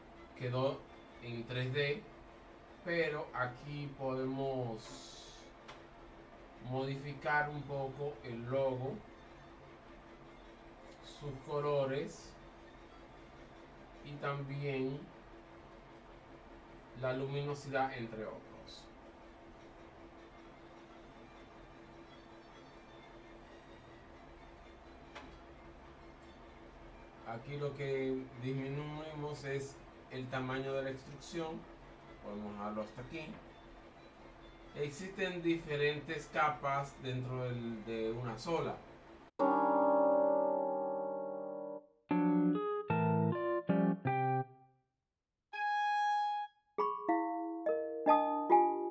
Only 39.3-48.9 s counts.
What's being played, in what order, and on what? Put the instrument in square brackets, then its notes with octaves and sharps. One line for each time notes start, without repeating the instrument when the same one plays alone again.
[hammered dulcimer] D#3 G3 C#4 D4
[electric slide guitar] F3 F#3 D4
G#4
A2 E3 A#4 A5
F4 D5
F3 G3 A3 C#4 G4 D5
C3 G4 G5
[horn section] G#5
[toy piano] G#4 B5 C#6
E4 F5
A#4 D#5
D4 D#5 A5 D#6
F4 G4 G#5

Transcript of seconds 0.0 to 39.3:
Quedó en 3D, pero aquí podemos modificar un poco el logo, sus colores y también la luminosidad entre otros. Aquí lo que disminuimos es el tamaño de la instrucción. Podemos dejarlo hasta aquí existen diferentes capas dentro de una sola